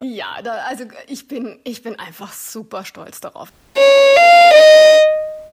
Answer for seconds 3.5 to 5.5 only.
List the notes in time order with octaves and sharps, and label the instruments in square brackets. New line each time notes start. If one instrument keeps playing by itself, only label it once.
[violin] C#5
F5
D#5